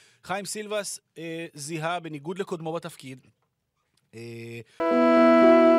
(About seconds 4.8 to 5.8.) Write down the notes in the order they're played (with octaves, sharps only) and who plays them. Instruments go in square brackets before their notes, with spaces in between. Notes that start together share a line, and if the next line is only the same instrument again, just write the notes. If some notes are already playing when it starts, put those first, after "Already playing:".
Already playing: [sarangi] E4 [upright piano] B4
[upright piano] B3
B3
F#4